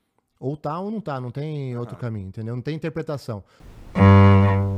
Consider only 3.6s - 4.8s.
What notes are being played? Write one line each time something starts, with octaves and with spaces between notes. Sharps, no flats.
G2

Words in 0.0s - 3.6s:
Ou tá ou não tá, não tem outro caminho, entendeu? Não tem interpretação.